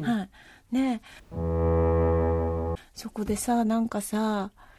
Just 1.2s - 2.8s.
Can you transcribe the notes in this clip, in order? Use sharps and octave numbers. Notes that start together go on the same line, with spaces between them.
E2